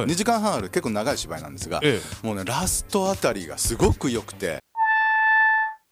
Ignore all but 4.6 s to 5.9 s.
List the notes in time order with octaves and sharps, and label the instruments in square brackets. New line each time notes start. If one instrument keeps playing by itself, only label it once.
[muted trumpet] A5